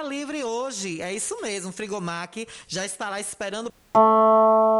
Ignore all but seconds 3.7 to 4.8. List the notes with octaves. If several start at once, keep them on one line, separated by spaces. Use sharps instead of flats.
A3